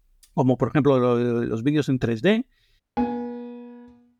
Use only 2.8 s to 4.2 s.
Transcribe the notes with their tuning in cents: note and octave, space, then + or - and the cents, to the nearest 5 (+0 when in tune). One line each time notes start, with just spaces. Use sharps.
B3 -40 G#5 +0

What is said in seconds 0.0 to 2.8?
como por ejemplo los, vídeos en 3D,